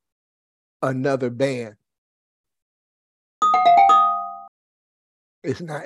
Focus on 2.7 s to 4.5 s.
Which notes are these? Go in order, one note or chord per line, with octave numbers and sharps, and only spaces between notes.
D#6
F#5
F5
G5
D#6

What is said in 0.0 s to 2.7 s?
another band.